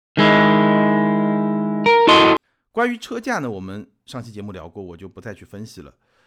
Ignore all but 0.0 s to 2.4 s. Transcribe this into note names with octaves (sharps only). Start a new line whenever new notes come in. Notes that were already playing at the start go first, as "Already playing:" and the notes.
D#3 G#3 E4
A#4
E4 F#4 A4 D#5 C6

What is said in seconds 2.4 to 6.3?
关于车价呢，我们上期节目聊过，我就不再去分析了。